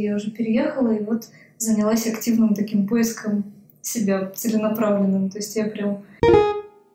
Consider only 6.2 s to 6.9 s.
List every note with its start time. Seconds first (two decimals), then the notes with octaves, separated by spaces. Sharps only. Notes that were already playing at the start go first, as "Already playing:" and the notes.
6.23 A#4
6.28 F4
6.34 G#4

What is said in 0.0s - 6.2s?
Я уже переехала, и вот занялась активным таким поиском себя целенаправленным. То есть я прям